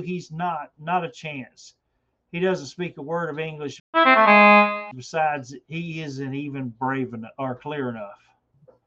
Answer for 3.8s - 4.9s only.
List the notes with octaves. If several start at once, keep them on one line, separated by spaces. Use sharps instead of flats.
E4
C4
A3
G#3